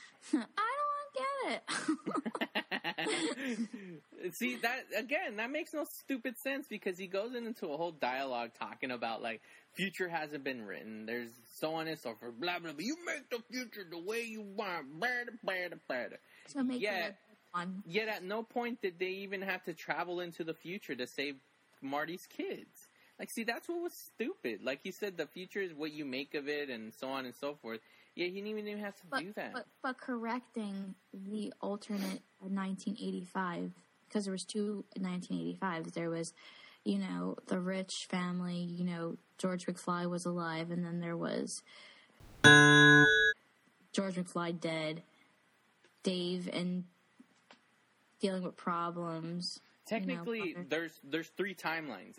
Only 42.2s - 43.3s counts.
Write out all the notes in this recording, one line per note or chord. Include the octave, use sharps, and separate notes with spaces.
D3 F#6 G#6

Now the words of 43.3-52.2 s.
George McFly dead. Dave and dealing with problems. Technically, there's there's three timelines